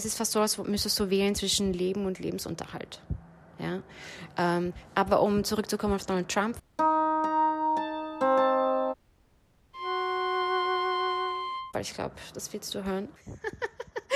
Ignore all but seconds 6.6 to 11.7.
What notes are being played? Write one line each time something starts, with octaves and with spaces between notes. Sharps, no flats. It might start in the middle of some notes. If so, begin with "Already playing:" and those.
D#4
A#5
A5
C4
A5
F#4 C6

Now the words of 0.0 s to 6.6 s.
ist fast so, als müsstest du wählen zwischen Leben und Lebensunterhalt. Ja, ähm, aber um zurückzukommen auf Donald Trump,